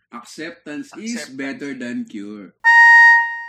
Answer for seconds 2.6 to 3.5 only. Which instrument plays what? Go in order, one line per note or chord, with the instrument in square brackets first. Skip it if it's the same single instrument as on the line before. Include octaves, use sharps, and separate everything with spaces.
[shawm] A#5